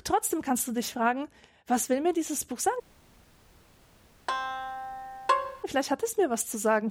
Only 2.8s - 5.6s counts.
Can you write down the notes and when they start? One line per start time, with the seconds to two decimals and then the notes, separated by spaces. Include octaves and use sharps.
4.28 C4
5.29 C5 C#5